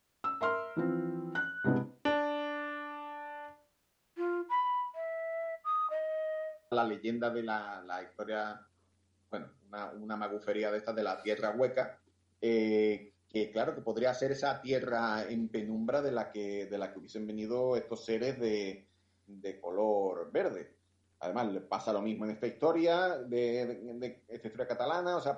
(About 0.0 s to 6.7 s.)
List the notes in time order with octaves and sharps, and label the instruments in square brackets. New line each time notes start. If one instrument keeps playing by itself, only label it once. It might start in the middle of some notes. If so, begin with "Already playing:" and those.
[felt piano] E6
A#4 E5 C6 F6
E3 F3 C4
F#6
C3 G#3 B3 D4 E4
[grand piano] D4
[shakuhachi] F4
B5
E5
D#6
D#5